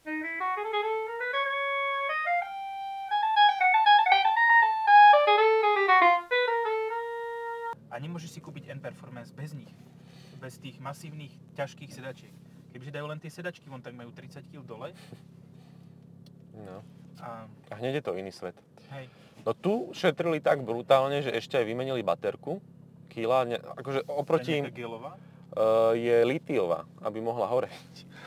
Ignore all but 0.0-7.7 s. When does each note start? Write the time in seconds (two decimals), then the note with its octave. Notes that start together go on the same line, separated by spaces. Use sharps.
0.06 D#4
0.23 E4
0.40 F#4
0.56 G#4
0.64 A4
0.72 G#4
0.82 A4
1.07 A#4
1.20 B4
1.33 C#5
1.45 C#5
2.09 D#5
2.26 F5
2.42 G5
3.11 G#5
3.22 A5
3.36 G#5
3.49 G5
3.60 F#5
3.74 A5
3.86 G#5
3.98 A5
4.06 F#5
4.11 G5
4.24 A5
4.36 A#5
4.49 A#5
4.62 A5
4.87 G#5
5.13 D5
5.27 G#4
5.37 A4
5.63 G#4
5.76 G4
5.88 F#4
6.01 F4
6.31 B4
6.47 A#4
6.65 A4
6.90 A#4